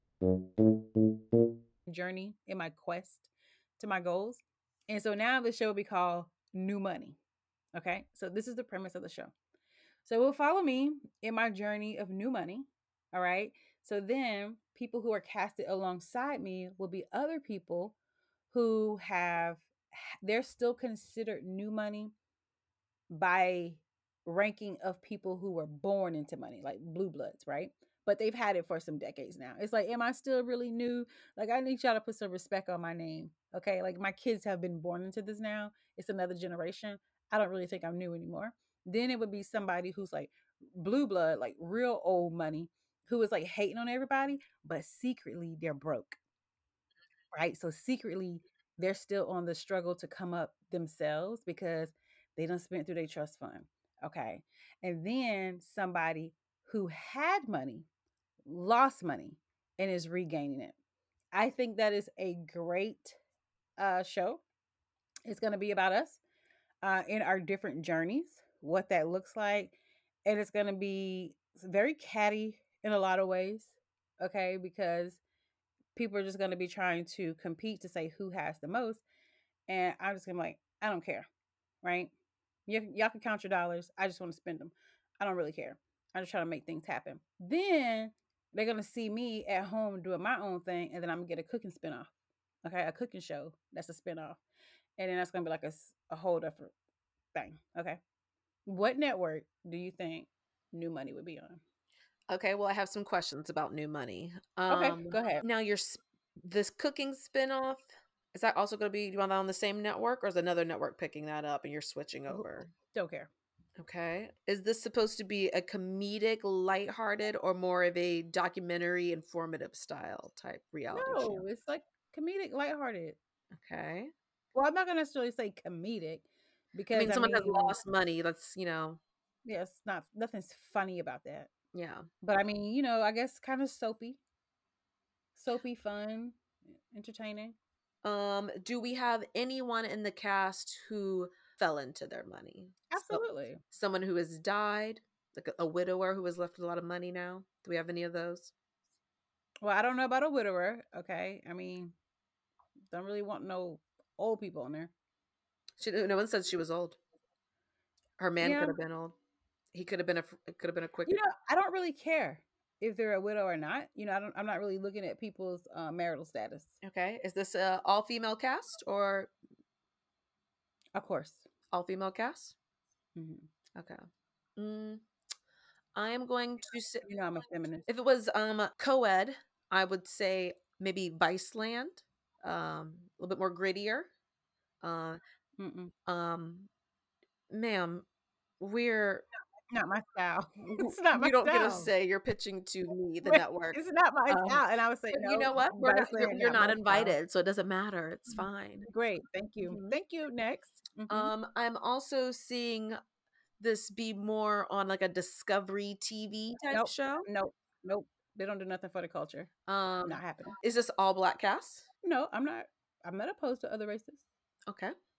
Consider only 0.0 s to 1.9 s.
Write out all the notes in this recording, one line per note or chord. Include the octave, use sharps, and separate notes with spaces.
F#2
A2
A2
A#2